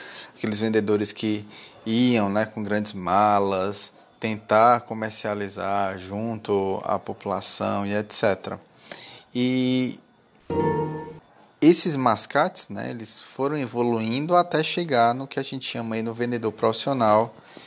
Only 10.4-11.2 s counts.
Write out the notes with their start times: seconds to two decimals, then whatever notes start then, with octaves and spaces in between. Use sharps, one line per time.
10.50 D#3 A#4
10.59 A4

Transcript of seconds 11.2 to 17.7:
esses mascates, né, eles foram evoluindo até chegar no que a gente chama aí no vendedor profissional,